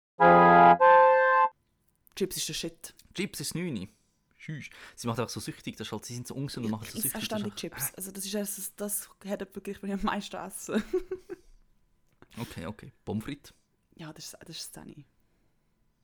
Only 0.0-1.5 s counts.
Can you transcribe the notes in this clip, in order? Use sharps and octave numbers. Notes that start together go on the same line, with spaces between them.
F2 F3 G#4 F5 G#5 B5
C5 A5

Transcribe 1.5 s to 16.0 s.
Chips ist der Shit. Chips ist 9. Schüss. Sie macht einfach so süchtig, das ist halt, sie sind so ungesund und machen so Ich süchtig. auch ständig ist Chips. Also das ist das, das Herdöpfelgericht, das ich am meisten esse. Okay, okay. Pommes frites. ja, das ist das, ist 10.